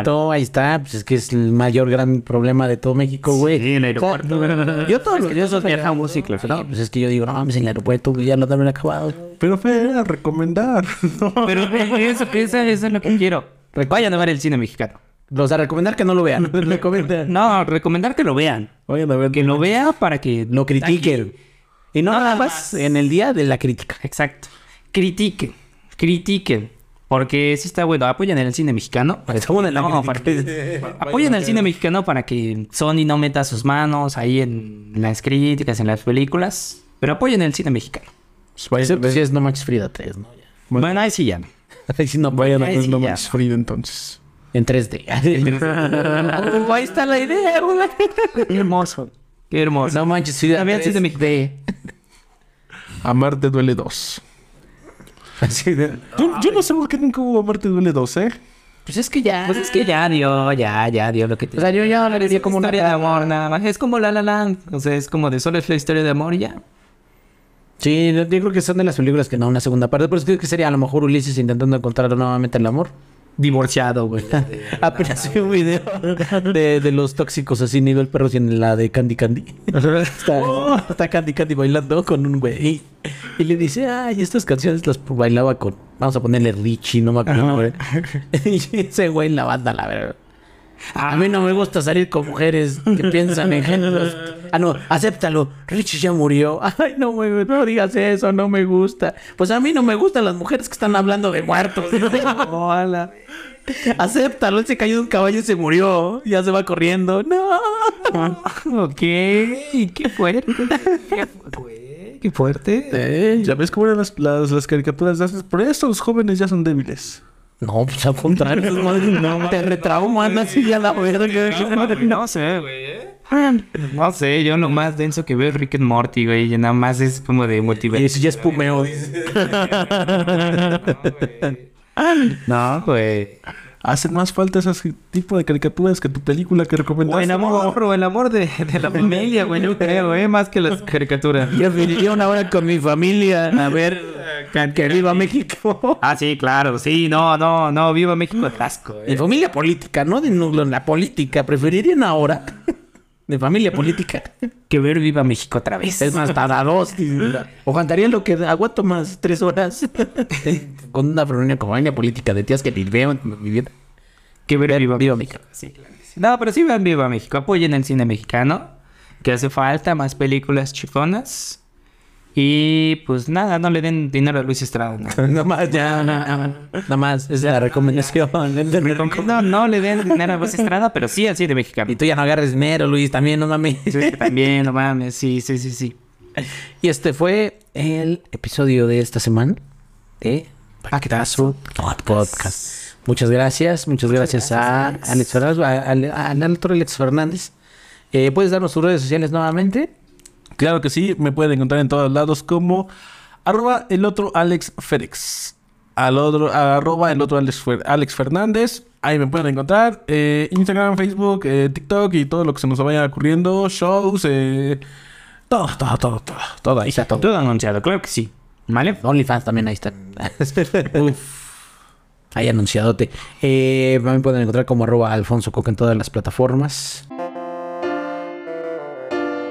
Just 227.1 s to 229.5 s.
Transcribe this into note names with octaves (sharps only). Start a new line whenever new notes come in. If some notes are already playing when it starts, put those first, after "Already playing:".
Already playing: C4 E4
F3
F3
D4 F4
E3
E3
D3
C3
B2 D4 F4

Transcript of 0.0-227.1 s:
aeropuerto, ahí está, pues es que es el mayor gran problema de todo México, güey. Sí, en el aeropuerto. Yo todos los días viajamos, claro. No, pues es que yo digo, no mames, en el aeropuerto güey, ya no te han acabado. Pero fue a recomendar. Pero eso, eso, eso es lo que quiero. Vayan a ver el cine mexicano. Los a recomendar que no lo vean. Recomendar. No, recomendar que lo vean. Vayan a ver. Que lo vea para que Lo critiquen. Y no nada más en el día de la crítica. Exacto. Critiquen. Critiquen. Porque sí está bueno. Apoyen el cine mexicano. Estamos en la No, para- Apoyen el cine mexicano para que Sony no meta sus manos ahí en las críticas, en las películas. Pero apoyen el cine mexicano. Pues, pues es No Manches Frida 3, ¿no? Ya. Bueno, ahí sí ya. Ahí sí no Vayan a ver No. Manches Frida entonces. En 3D. Oh, ahí está la idea, güey. Qué hermoso. Qué hermoso. No Manches Frida También 3D. cine mexicano. Amarte duele 2. Así de- Yo, yo no sé por qué nunca hubo Amarte duele 2, ¿eh? Pues es que ya. Pues es que ya dio, ya, ya dio lo que te... O sea, yo ya hablaría como una historia de amor, nada más. Es como La La Land. O sea, es como de solo es la historia de amor y ya. Sí, yo creo que son de las películas que no una segunda parte. Pero es que, que sería a lo mejor Ulises intentando encontrar nuevamente el amor. Divorciado, güey. Apenas vi un video de, de los tóxicos así, nivel perros y en la de Candy Candy. Está, está Candy Candy bailando con un güey. Y le dice, ay, estas canciones las bailaba con, vamos a ponerle Richie, no me acuerdo. güey". Y ese güey en la banda, la verdad. A mí no me gusta salir con mujeres que piensan en géneros. Ah, no, acéptalo. Richie ya murió. Ay, no, güey, no digas eso, no me gusta. Pues a mí no me gustan las mujeres que están hablando de muertos. Hola. Acéptalo, él se cayó de un caballo y se murió. Ya se va corriendo. No. ok. Qué fuerte. Qué fuerte. Qué fuerte. Ya ves cómo eran las, las, las caricaturas de hace. Por eso los jóvenes ya son débiles. No, pues al contrario. no, te retrauman así a la verga. No sé, güey. ¿eh? No sé, yo lo más denso que veo es Rick and Morty, güey. Y nada más es como de Y multiverso. eso ya es pumeo. No, güey. Hacen más falta ese tipo de caricaturas que tu película que O recomendaste. el amor, o el amor de, de la familia, güey. Yo creo, eh. Más que las caricaturas. Yo viviría una hora con mi familia a ver que viva México. Ah, sí, claro. Sí, no, no, no. Viva México, asco, De eh. familia política, no de nulo en la política. Preferiría una hora de familia política. Que ver Viva México otra vez. Es más, para dos. O lo que aguanto más tres horas. Con una reunión con familia política de tías que ni veo en mi vida. Que ver Viva, Viva México. Sí, claro que sí. No, pero sí vean Viva México. Apoyen el cine mexicano. Que hace falta más películas chifonas. Y pues nada, no le den dinero a Luis Estrada. No, Nada más, ya, nada más. Es la recomendación. no, no le den dinero a Luis Estrada, pero sí al cine mexicano. Y tú ya no agarres dinero, Luis, también, no mames. Sí, también, no mames. Sí, sí, sí, sí. Y este fue el episodio de esta semana de Paquetazo Podcast. Muchas gracias, muchas gracias, a Alex Fernández, a- Alex Fernández. Eh, ¿Puedes darnos tus redes sociales nuevamente? Claro que sí, me pueden encontrar en todos lados como arroba el otro Alex Félix. Al otro, arroba el otro Alex, Alex Fernández. Ahí me pueden encontrar. eh, Instagram, Facebook, eh, TikTok y todo lo que se nos vaya ocurriendo. Shows, eh, todo, todo, todo, todo, todo ahí. Está todo. Todo anunciado, claro que sí. ¿Vale? OnlyFans también ahí está. Ahí anunciadote. Eh, me pueden encontrar como arroba Alfonso Coca en todas las plataformas.